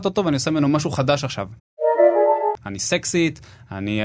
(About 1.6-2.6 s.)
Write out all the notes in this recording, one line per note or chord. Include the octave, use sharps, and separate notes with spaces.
A#4 D5 D#5
F4 D5 E5
G#4
A5
G#4